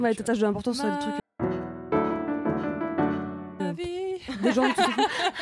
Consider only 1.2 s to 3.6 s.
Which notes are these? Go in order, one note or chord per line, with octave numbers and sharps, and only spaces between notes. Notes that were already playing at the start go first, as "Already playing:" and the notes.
E2 B2 F#3
D2 D3 F#3 A3 E4 A4
E4
D4
E2 D3 F#3 A3 E4
D4
E4
F#2 D3 A3 D4 F#4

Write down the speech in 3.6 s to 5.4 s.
Euh, des gens.